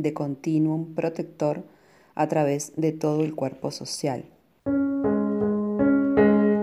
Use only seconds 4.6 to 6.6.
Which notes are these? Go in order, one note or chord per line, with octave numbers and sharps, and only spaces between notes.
C#4
G#3
G#3
C#4
G#3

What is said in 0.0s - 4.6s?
de continuum protector a través de todo el cuerpo social,